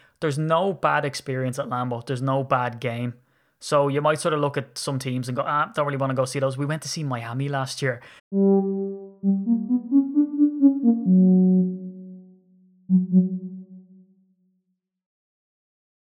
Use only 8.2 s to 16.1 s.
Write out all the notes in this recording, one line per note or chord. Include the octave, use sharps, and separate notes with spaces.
G3
G3
A#3
B3
C#4
D4
D4
C#4
A#3
F#3
F#3
F#3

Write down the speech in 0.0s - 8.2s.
There's no bad experience at Lambeau. There's no bad game. So you might sort of look at some teams and go, ah, don't really want to go see those. We went to see Miami last year.